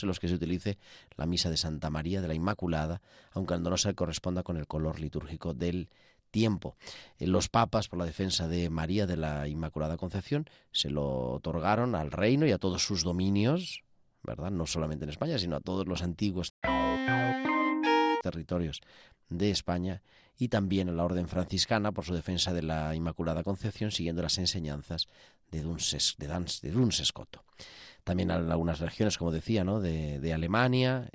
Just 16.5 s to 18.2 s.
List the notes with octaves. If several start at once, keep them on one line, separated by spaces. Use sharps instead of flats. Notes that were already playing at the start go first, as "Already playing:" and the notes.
B1 C4 E5 B5
B2 G5
D4 D#4 C6
A#4 G#5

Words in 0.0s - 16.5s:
en los que se utilice la misa de Santa María de la Inmaculada, aunque no se corresponda con el color litúrgico del tiempo. Eh, los papas, por la defensa de María de la Inmaculada Concepción, se lo otorgaron al reino y a todos sus dominios, ¿verdad? No solamente en España, sino a todos los antiguos